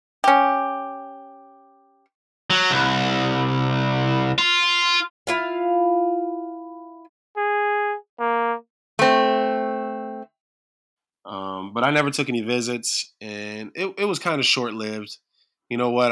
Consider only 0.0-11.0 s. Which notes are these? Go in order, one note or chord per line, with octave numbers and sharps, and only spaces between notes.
C#4 G4
F#3
C2
F4
E4 F4 F5
G#4
A#3
A3 C4